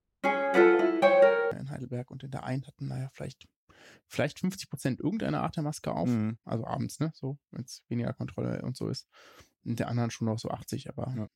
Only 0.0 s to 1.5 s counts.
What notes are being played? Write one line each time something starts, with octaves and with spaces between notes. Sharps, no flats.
C#4 G#4
F4 A4 B4 F#5
E4
C5 C#5 G5
A#4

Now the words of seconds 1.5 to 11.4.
in, Heidelberg und in der einen hatten, naja, vielleicht, vielleicht 50 Prozent irgendeine Art der Maske auf. Mhm. Also abends, ne? So, wenn es weniger Kontrolle und so ist. Und der anderen schon noch so 80, aber ja.